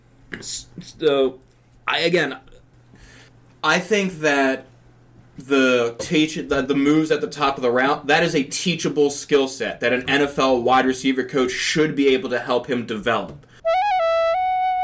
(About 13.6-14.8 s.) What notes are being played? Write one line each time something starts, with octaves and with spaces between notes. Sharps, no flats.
E5
F#5
G#5
F#5
E5
F#5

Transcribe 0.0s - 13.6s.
So, I again, I think that the teach the, the moves at the top of the route that is a teachable skill set that an NFL wide receiver coach should be able to help him develop.